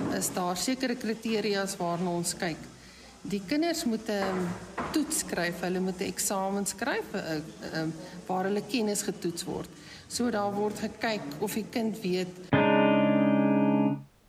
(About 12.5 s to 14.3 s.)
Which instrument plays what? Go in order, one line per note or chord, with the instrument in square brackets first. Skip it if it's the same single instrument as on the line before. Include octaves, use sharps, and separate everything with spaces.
[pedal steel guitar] C#3 G#3 D4 D#4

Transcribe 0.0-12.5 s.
is daar sekere kriteria waarna ons kyk. Die kinders moet 'n toets skryf, hulle moet 'n eksamen skryf uh, uh, waar hulle kennis getoets word. So daar word gekyk of die kind weet